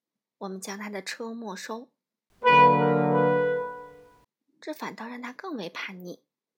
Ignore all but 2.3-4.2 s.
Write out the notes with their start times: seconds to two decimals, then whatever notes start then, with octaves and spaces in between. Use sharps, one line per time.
2.45 D3 F#3 A#3 B4
2.78 A#4
3.12 B4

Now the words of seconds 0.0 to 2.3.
我们将他的车没收，